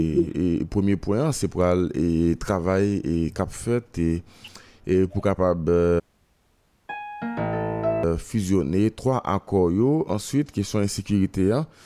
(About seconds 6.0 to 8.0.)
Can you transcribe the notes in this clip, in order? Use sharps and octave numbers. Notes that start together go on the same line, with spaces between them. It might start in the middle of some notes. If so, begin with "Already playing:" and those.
G#5
A#3
A1
A4
E5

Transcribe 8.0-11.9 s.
fusionne 3 akor yo. Answit, kesyon insekirite ya